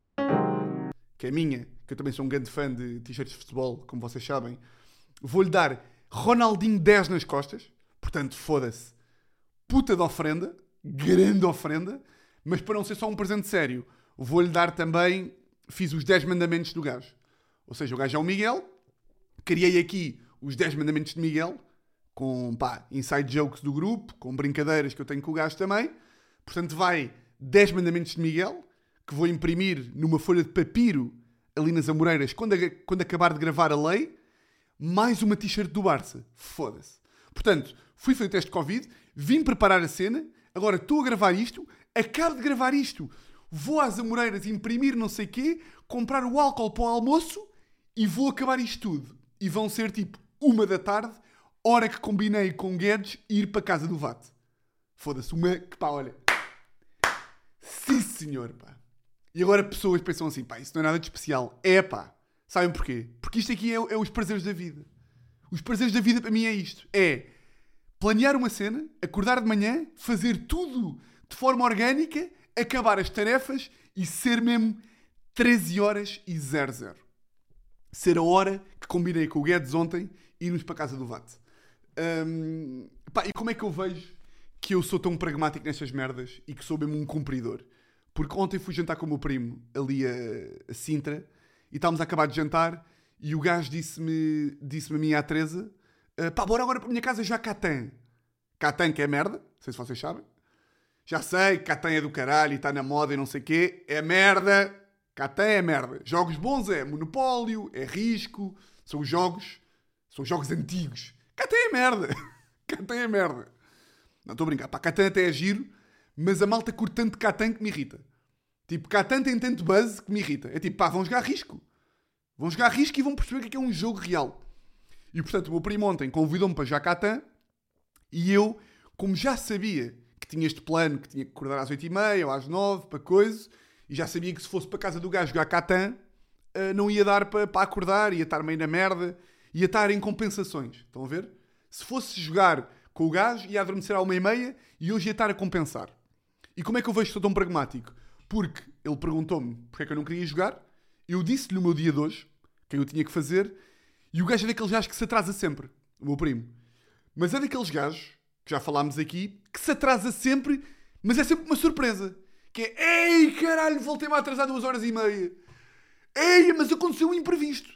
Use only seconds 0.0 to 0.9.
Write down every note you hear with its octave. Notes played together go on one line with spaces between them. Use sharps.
C#4
C3 D#3 F#3 G#3 C4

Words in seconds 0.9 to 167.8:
que é minha, que eu também sou um grande fã de t-shirts de futebol, como vocês sabem. Vou-lhe dar Ronaldinho 10 nas costas, portanto, foda-se. Puta de ofrenda, grande ofrenda, mas para não ser só um presente sério, vou-lhe dar também. Fiz os 10 mandamentos do gajo. Ou seja, o gajo é o Miguel, criei aqui os 10 mandamentos de Miguel, com pá, inside jokes do grupo, com brincadeiras que eu tenho com o gajo também. Portanto, vai 10 mandamentos de Miguel, que vou imprimir numa folha de papiro ali nas Amoreiras quando, quando acabar de gravar a lei, mais uma t-shirt do Barça. Foda-se. Portanto, fui fazer o teste de Covid, vim preparar a cena, Agora estou a gravar isto, acabo de gravar isto, vou às Amoreiras imprimir não sei quê, comprar o álcool para o almoço e vou acabar isto tudo. E vão ser tipo uma da tarde, hora que combinei com Guedes ir para casa do VAT. Foda-se, uma que pá, olha. Sim senhor, pá. E agora pessoas pensam assim, pá, isso não é nada de especial. É pá. Sabem porquê? Porque isto aqui é, é os prazeres da vida. Os prazeres da vida para mim é isto. É planear uma cena, acordar de manhã, fazer tudo de forma orgânica, acabar as tarefas e ser mesmo 13 horas e 00. Ser a hora que combinei com o Guedes ontem e irmos para a casa do VAT. Hum, pá, e como é que eu vejo que eu sou tão pragmático nestas merdas e que sou mesmo um cumpridor? Porque ontem fui jantar com o meu primo ali a, a Sintra e estávamos a acabar de jantar e o gajo disse-me disse a mim e à Teresa uh, pá, bora agora para a minha casa já Catan. Catan que é merda, não sei se vocês sabem. Já sei, Catan é do caralho e está na moda e não sei o quê. É merda. Catan é merda. Jogos bons é Monopólio, é Risco, são jogos, são jogos antigos. Catan é merda. Catan é merda. Não estou a brincar. Pá, Catan até é giro, mas a malta curte tanto Catan que me irrita. Tipo, Catan tem tanto buzz que me irrita. É tipo, pá, vão jogar Risco. Vão jogar Risco e vão perceber que é um jogo real. E portanto, o meu primo ontem convidou-me para Jacatã e eu, como já sabia que tinha este plano, que tinha que acordar às 8h30 ou às 9 para coisa, e já sabia que se fosse para casa do gajo jogar Catan, uh, não ia dar para, para acordar, ia estar meio na merda, ia estar em compensações. Estão a ver? Se fosse jogar com o gajo, ia adormecer à uma e meia e hoje ia estar a compensar. E como é que eu vejo que sou tão pragmático? Porque ele perguntou-me porque é que eu não queria jogar, eu disse-lhe o meu dia de hoje, o que eu tinha que fazer, e o gajo é daqueles gajos que se atrasa sempre, o meu primo. Mas é daqueles gajos, que já falámos aqui, que se atrasa sempre, mas é sempre uma surpresa. Que é, ei caralho, voltei-me a atrasar duas horas e meia. Ei, mas aconteceu um imprevisto.